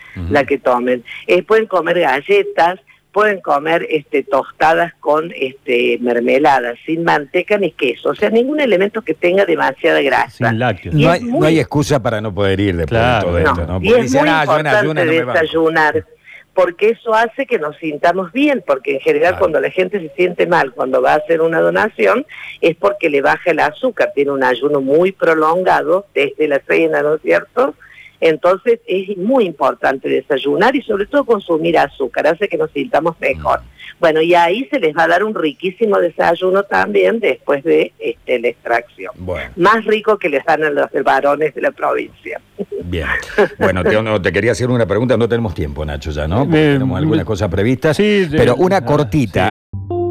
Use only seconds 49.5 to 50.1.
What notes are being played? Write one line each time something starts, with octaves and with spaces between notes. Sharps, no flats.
G2
F4